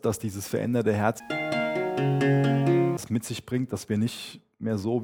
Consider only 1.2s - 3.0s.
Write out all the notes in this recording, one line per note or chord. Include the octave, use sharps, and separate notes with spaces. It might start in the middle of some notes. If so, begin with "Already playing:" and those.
Already playing: A#3 G#5
D#3 F5
A#3 F5
F#3
C#3
C#3
A#3
F3